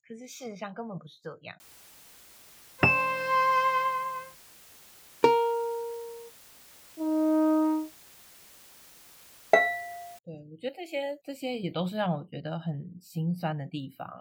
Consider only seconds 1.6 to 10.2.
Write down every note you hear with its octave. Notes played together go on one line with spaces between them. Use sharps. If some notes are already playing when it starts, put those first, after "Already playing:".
C5 C6 E7
A#4
D#4
F5